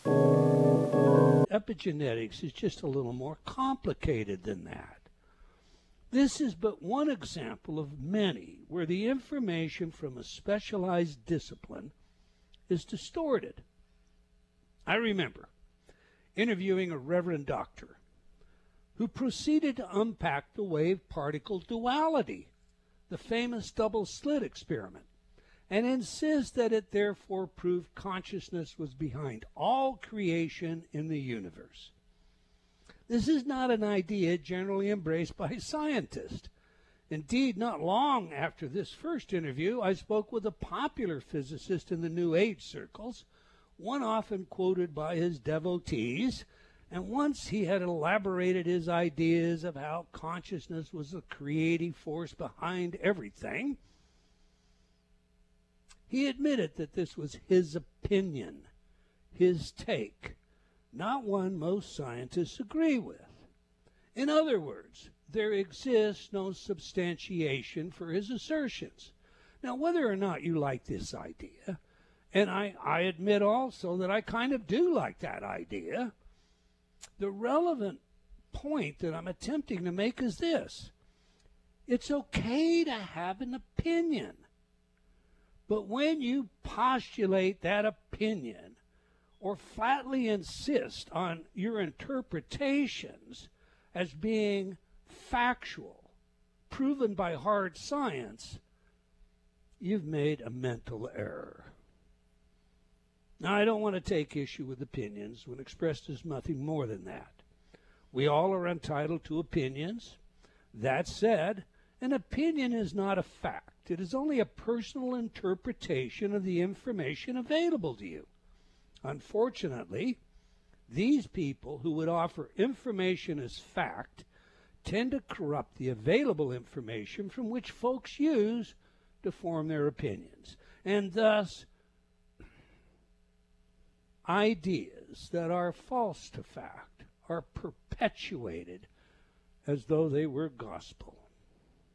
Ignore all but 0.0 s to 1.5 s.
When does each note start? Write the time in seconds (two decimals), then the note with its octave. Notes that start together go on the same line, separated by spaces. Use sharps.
0.05 C3 D#3 G#3 B3 D4 C#5
0.34 D5
0.64 D5
0.93 C3 D#3 G#3 B3 D4 C#5
1.07 B4
1.15 C5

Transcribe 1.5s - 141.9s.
Epigenetics is just a little more complicated than that. This is but one example of many where the information from a specialized discipline is distorted. I remember interviewing a reverend doctor who proceeded to unpack the wave particle duality, the famous double slit experiment and insist that it therefore proved consciousness was behind all creation in the universe. This is not an idea generally embraced by scientists. Indeed, not long after this first interview, I spoke with a popular physicist in the New Age circles, one often quoted by his devotees, and once he had elaborated his ideas of how consciousness was the creative force behind everything he admitted that this was his opinion, his take, not one most scientists agree with. In other words, there exists no substantiation for his assertions. Now, whether or not you like this idea, and I, I admit also that I kind of do like that idea, the relevant point that I'm attempting to make is this it's okay to have an opinion. But when you postulate that opinion or flatly insist on your interpretations as being factual, proven by hard science, you've made a mental error. Now, I don't want to take issue with opinions when expressed as nothing more than that. We all are entitled to opinions. That said, an opinion is not a fact. It is only a personal interpretation of the information available to you. Unfortunately, these people who would offer information as fact tend to corrupt the available information from which folks use to form their opinions. And thus, ideas that are false to fact are perpetuated as though they were gospel.